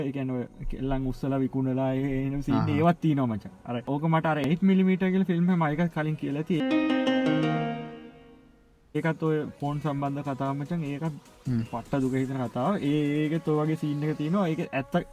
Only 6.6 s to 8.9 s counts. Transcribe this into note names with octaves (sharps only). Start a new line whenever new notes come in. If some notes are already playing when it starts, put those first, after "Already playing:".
Already playing: C4
D#4
C4
C4
D#3
A#3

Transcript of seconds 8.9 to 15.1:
ඒකත් ඔය පෝන් සම්බන්ධ කතාමචන් ඒකත් පට්ට දුක හිතන කතාව. ඒක තෝවගේ සිීන්න එක තියනවා. ඒක ඇත්ත